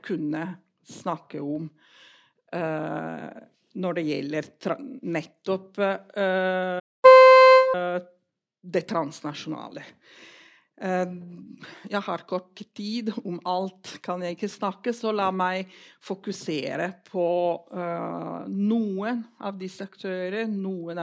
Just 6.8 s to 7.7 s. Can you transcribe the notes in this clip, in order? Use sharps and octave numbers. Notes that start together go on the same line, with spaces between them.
C5